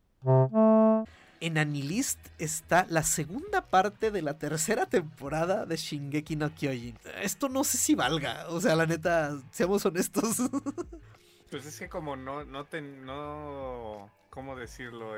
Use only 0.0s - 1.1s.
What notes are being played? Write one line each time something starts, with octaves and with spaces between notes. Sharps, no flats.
C3
A3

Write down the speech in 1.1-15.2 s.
en Anilist está la segunda parte de la tercera temporada de Shingeki no Kyojin. Esto no sé si valga, o sea, la neta, seamos honestos. Pues es que como no, no, te, no ¿cómo decirlo?